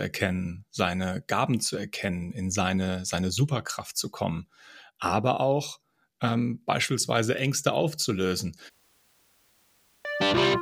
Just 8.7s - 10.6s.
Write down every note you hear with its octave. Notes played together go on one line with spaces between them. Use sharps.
D5
D4 G4
C2 G3 F4